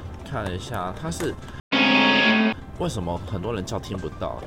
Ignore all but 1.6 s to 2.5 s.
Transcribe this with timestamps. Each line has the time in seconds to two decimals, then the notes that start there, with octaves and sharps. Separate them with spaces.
1.73 D2 G#2 C4 C#4 D#4
2.25 A2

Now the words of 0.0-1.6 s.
看了一下，它是